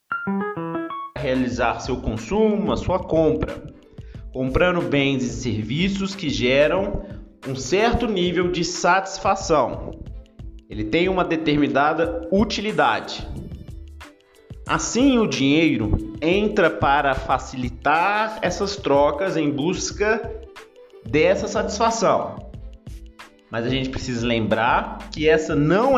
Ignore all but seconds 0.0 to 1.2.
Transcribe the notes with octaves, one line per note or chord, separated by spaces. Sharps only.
F6
G3
G#4
E3
E4
C#6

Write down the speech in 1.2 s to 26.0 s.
realizar seu consumo, a sua compra, comprando bens e serviços que geram um certo nível de satisfação. Ele tem uma determinada utilidade. Assim, o dinheiro entra para facilitar essas trocas em busca dessa satisfação. Mas a gente precisa lembrar que essa não